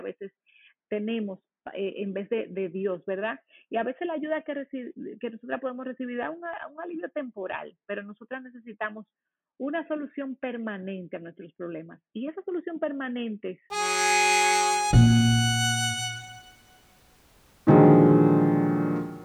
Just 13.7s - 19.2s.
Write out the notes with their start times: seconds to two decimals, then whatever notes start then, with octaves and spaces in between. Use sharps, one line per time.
13.71 F#3 G#4 G#5
14.93 A#2 F#5
17.67 A#2 D3 D#3 F3 F#3 G#3